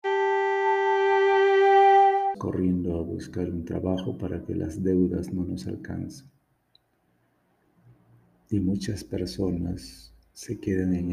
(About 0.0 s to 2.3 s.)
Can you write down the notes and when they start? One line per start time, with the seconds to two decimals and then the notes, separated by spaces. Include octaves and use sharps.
0.04 G4 A5
1.58 G5